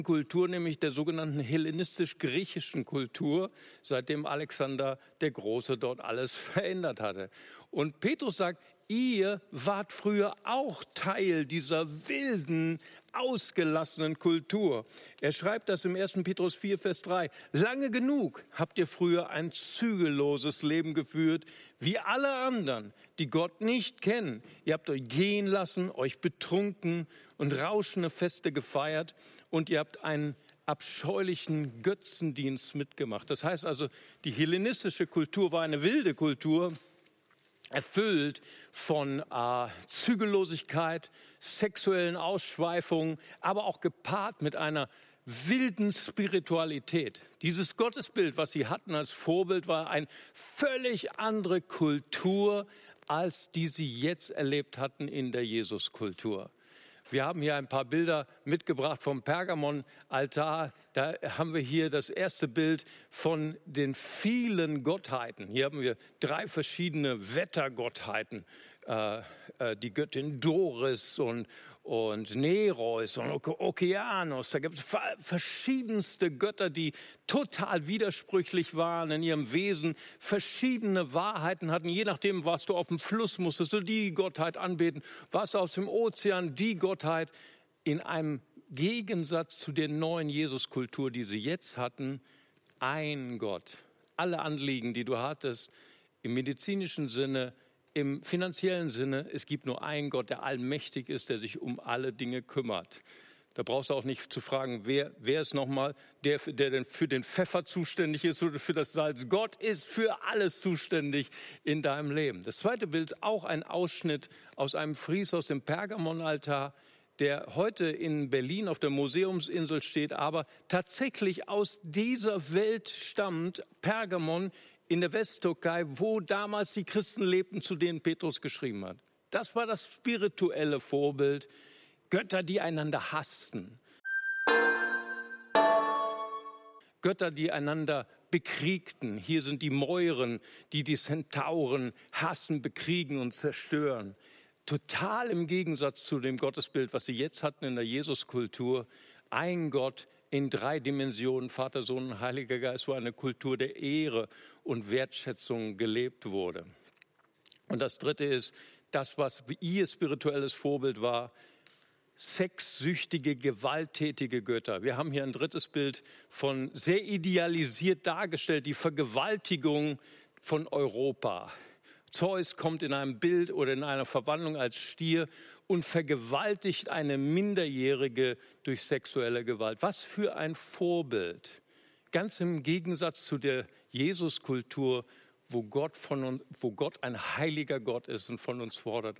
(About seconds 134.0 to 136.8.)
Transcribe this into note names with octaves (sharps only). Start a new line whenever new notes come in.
G6
A#3 F4
D4 A4 E5 C#6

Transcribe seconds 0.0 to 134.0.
Kultur, nämlich der sogenannten hellenistisch-griechischen Kultur, seitdem Alexander der Große dort alles verändert hatte. Und Petrus sagt, ihr wart früher auch Teil dieser wilden, ausgelassenen Kultur. Er schreibt das im 1. Petrus 4, Vers 3. Lange genug habt ihr früher ein zügelloses Leben geführt, wie alle anderen, die Gott nicht kennen. Ihr habt euch gehen lassen, euch betrunken und rauschende Feste gefeiert und ihr habt einen abscheulichen Götzendienst mitgemacht. Das heißt also, die hellenistische Kultur war eine wilde Kultur, erfüllt von äh, Zügellosigkeit, sexuellen Ausschweifungen, aber auch gepaart mit einer wilden Spiritualität. Dieses Gottesbild, was sie hatten als Vorbild, war eine völlig andere Kultur, als die sie jetzt erlebt hatten in der Jesuskultur. Wir haben hier ein paar Bilder mitgebracht vom Pergamon-Altar. Da haben wir hier das erste Bild von den vielen Gottheiten. Hier haben wir drei verschiedene Wettergottheiten. Äh, äh, die Göttin Doris und, und Nereus und Okeanos. Da gibt es verschiedenste Götter, die total widersprüchlich waren in ihrem Wesen, verschiedene Wahrheiten hatten. Je nachdem, was du auf dem Fluss musstest du die Gottheit anbeten, was aus dem Ozean die Gottheit in einem Gegensatz zu der neuen Jesuskultur, die sie jetzt hatten, ein Gott. Alle Anliegen, die du hattest, im medizinischen Sinne, im finanziellen Sinne, es gibt nur einen Gott, der allmächtig ist, der sich um alle Dinge kümmert. Da brauchst du auch nicht zu fragen, wer, wer ist nochmal der, der denn für den Pfeffer zuständig ist oder für das Salz. Gott ist für alles zuständig in deinem Leben. Das zweite Bild auch ein Ausschnitt aus einem Fries aus dem Pergamonaltar, der heute in Berlin auf der Museumsinsel steht, aber tatsächlich aus dieser Welt stammt. Pergamon in der Westtürkei, wo damals die Christen lebten, zu denen Petrus geschrieben hat. Das war das spirituelle Vorbild. Götter, die einander hassten.